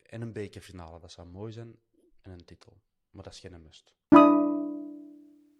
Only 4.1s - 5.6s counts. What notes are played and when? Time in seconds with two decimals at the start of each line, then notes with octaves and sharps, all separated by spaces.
4.12 D4 E4 B5 D#6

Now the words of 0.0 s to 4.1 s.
En een bekerfinale, dat zou mooi zijn. En een titel. Maar dat is geen must.